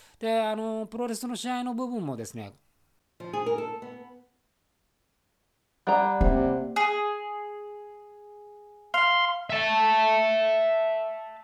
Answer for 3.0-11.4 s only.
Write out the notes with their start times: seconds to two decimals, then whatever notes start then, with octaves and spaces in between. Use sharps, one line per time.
3.20 F3
3.33 G#4
3.46 A#4
3.58 A4
3.82 B3
5.87 G3 D5 F#5 A#5 F#6
6.21 C3 A#3
6.76 G#4
8.94 F5 C6
9.50 E5 A5